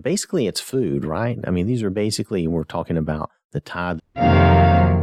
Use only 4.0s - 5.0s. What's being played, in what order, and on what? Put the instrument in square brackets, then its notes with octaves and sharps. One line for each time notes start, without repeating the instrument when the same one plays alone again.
[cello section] F2 C3 D#3 F#3 A#3 F5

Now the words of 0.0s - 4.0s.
basically it's food, right? I mean, these are basically, we're talking about the tithe